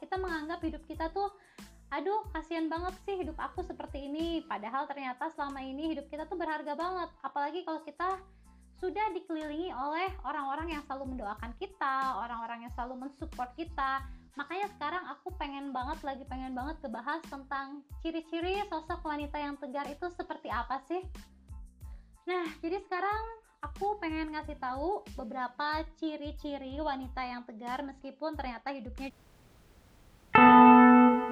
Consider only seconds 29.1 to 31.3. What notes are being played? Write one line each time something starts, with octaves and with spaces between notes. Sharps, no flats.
B3 A4